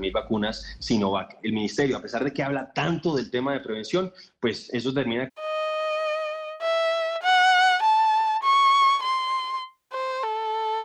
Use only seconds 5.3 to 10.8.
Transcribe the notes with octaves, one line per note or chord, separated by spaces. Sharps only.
D#5
E5
F#5
A5
C#6
C6
C5
A4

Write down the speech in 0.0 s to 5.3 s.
mil vacunas Sinovac. El ministerio, a pesar de que habla tanto del tema de prevención, pues eso termina